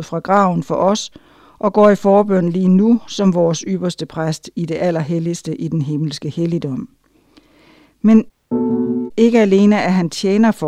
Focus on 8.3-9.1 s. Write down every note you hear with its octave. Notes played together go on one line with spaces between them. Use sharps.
B2 A4
B2
B2